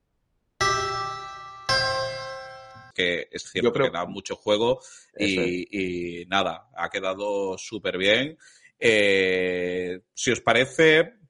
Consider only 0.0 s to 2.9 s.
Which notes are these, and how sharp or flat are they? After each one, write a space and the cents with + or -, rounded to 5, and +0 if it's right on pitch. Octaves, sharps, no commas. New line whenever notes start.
G4 +0 E5 +0
C5 +25 E5 +15 G5 -20